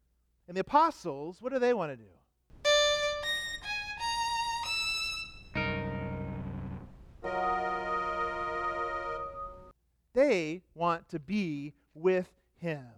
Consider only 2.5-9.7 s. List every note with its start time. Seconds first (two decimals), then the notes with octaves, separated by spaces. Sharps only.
2.64 D5
3.24 A#6
3.64 G#5
3.99 A#5
4.66 E6
5.55 C2 F#2 D#4 A#4
7.24 F#3 F4 A#4 D#5 D#6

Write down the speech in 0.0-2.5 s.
And the apostles, what do they want to do?